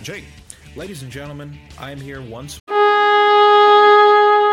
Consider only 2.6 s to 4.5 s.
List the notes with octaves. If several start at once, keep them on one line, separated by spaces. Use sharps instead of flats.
G#4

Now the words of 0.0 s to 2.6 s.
Jake, Ladies and gentlemen, I am here once